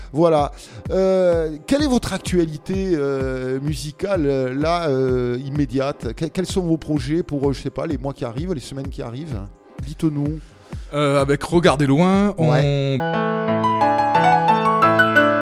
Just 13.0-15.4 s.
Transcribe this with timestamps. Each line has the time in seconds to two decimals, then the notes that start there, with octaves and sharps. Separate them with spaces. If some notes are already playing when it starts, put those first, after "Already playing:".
Already playing: E3 F#6
13.13 A3
13.48 A2
13.64 B5
13.81 D4 G#5
13.98 G#5
14.15 E3 A5
14.24 F#5
14.32 G#5
14.48 A3 A5
14.65 C#6
14.82 A2 E6
14.99 F#6
15.15 D4 F#6